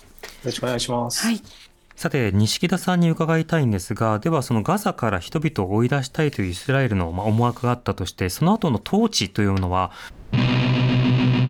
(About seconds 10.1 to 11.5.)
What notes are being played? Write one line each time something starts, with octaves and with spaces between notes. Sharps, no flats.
C2 B2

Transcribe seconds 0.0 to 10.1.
ろしくお願いします。はい。さて、錦田さんに伺いたいんですが、ではそのガザから人々を追い出したいというイスラエルの思惑があったとして、その後の統治というのは